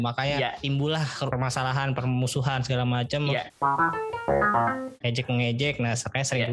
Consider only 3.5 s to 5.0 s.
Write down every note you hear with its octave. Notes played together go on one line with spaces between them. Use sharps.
C#3
E3
A4
A#4
C#2
G#3
A#2
C4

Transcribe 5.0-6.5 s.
ejek mengejek. Nah, makanya sering Iya.